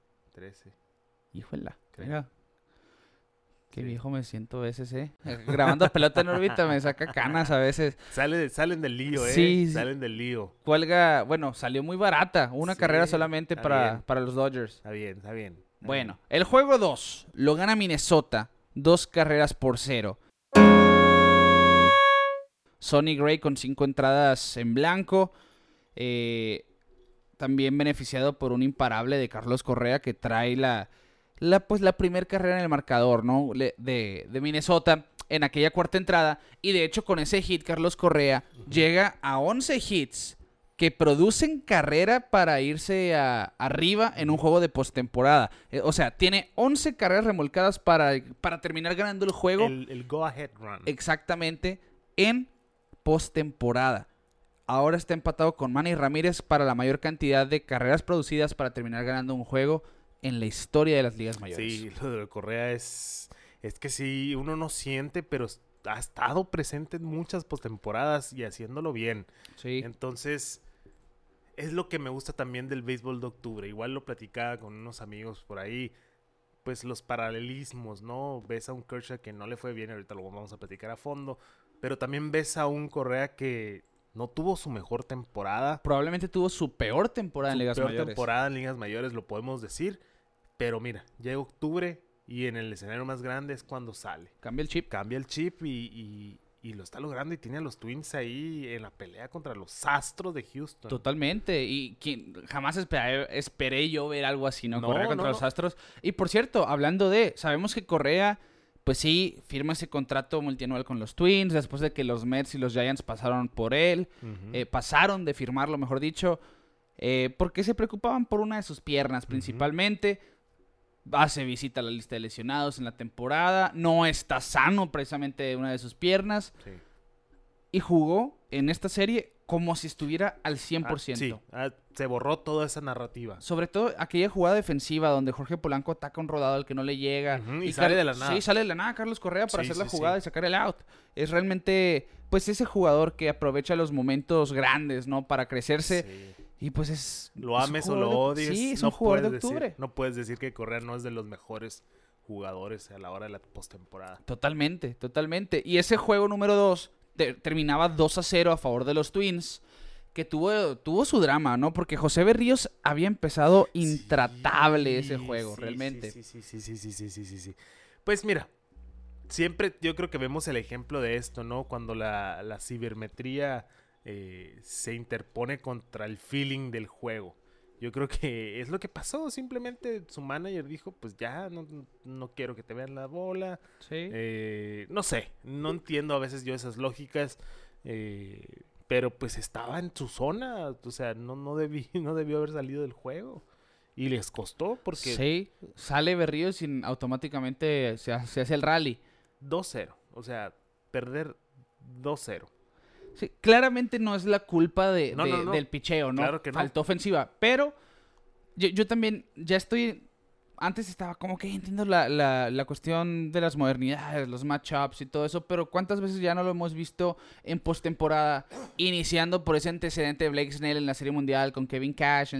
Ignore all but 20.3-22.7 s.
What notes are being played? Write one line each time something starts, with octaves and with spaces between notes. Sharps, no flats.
F2 G#3 D4 C#5